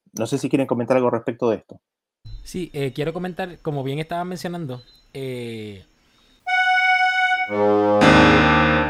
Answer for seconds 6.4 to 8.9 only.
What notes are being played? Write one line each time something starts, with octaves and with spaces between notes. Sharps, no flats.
F#5
G#2
D#2 C4 D4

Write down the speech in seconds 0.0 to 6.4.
No sé si quieren comentar algo respecto de esto. Sí, eh, quiero comentar, como bien estaba mencionando, eh,